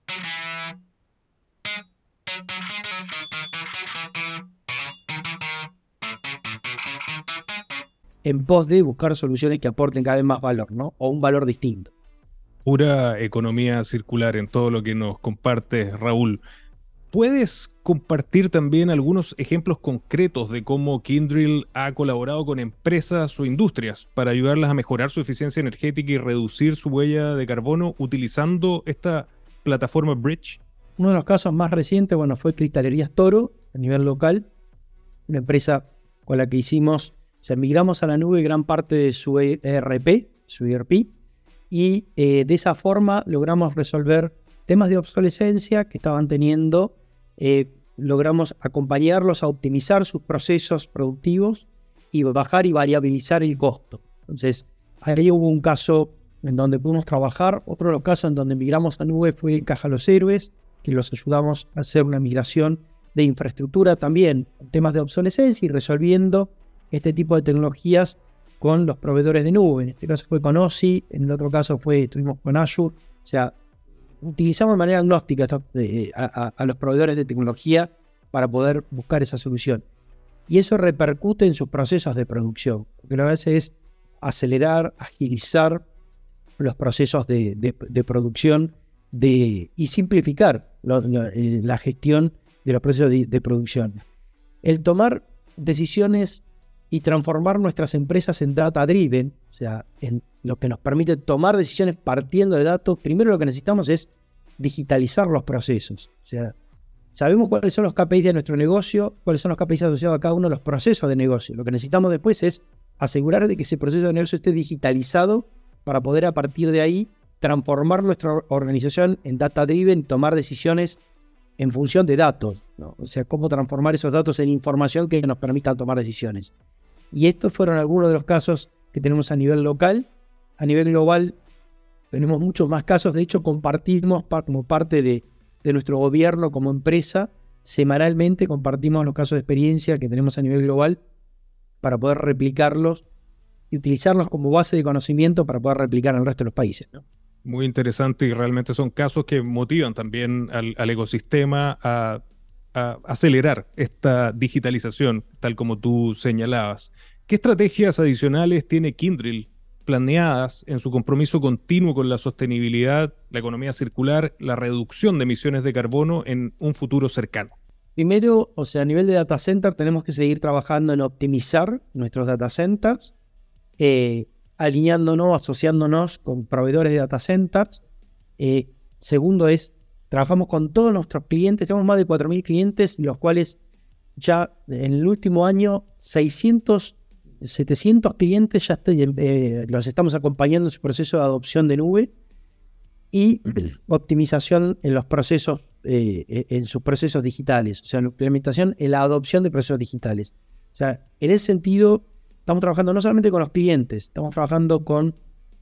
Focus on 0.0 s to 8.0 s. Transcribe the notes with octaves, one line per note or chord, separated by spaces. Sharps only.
F#3
E3
G#3
F#3
F#3
G#3
G#3
F#3
D#3
D#3
E3
F#3
E3
E3
B2
C#3
D#3
E3
D#3
A2
C#3
A2
B2
C#3
D#3
E3
G#3
C#3